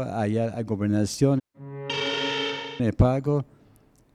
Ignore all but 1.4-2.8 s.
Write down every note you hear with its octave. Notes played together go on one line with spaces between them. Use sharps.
C#3
A4 A#4